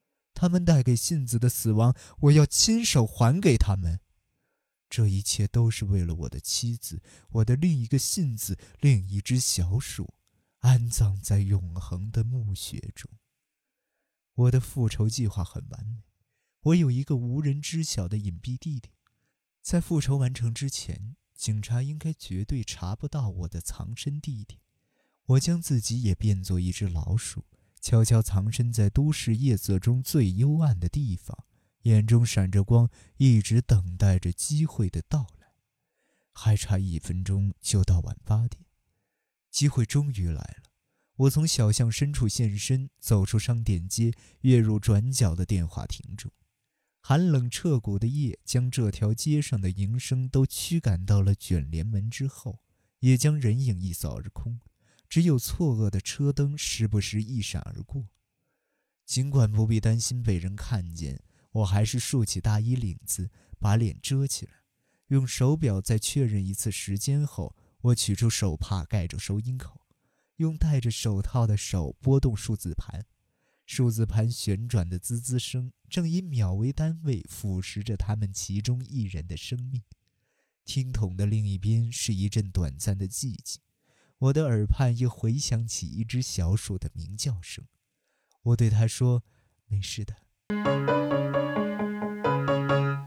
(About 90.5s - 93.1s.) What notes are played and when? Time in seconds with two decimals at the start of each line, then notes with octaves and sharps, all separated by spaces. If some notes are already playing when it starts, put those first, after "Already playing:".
Already playing: G#3
90.65 C#3 C#5
90.88 D4 B4
91.11 C#3 C#5
91.34 D4 C#5
91.56 G#3
91.79 G#3
92.02 G#3
92.24 C#3 B4
92.48 C#3 C#5
92.69 C#3 C#5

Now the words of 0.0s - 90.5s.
他们带给信子的死亡，我要亲手还给他们。这一切都是为了我的妻子，我的另一个信子，另一只小鼠，安葬在永恒的墓穴中。我的复仇计划很完美，我有一个无人知晓的隐蔽地点，在复仇完成之前，警察应该绝对查不到我的藏身地点。我将自己也变作一只老鼠，悄悄藏身在都市夜色中最幽暗的地方，眼中闪着光，一直等待着机会的到来。还差一分钟就到晚八点，机会终于来了。我从小巷深处现身，走出商店街，跃入转角的电话亭中。寒冷彻骨的夜将这条街上的营生都驱赶到了卷帘门之后，也将人影一扫而空。只有错愕的车灯时不时一闪而过。尽管不必担心被人看见，我还是竖起大衣领子，把脸遮起来。用手表再确认一次时间后，我取出手帕盖住收音口。用戴着手套的手拨动数字盘，数字盘旋转的滋滋声正以秒为单位腐蚀着他们其中一人的生命。听筒的另一边是一阵短暂的寂静，我的耳畔又回响起一只小鼠的鸣叫声。我对他说：“没事的，